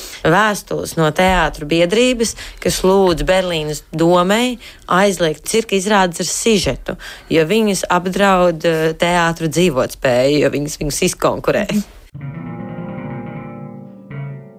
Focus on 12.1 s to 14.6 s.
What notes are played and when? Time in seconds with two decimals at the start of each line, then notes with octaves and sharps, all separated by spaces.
12.15 D3
12.20 A#2 C#3
12.34 E3
12.40 A#2
12.46 E3
12.59 F#3 C4
12.68 D#3
12.78 F3 G3
12.88 D#3
12.97 A#2 D3
13.10 C3
13.16 A#2
13.26 D#3
13.35 D3 C4
13.54 G3
13.73 D3
13.93 C#4
14.10 C#3 A3
14.30 F#3